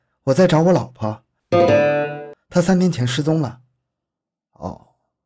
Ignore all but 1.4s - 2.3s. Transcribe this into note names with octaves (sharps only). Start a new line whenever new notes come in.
F3
B3
D3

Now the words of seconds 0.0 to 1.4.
我在找我老婆，